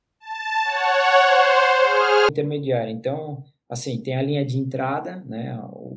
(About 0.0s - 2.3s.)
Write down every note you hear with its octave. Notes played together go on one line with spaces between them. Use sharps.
A5
C#5 F#5
C5
G#4 F6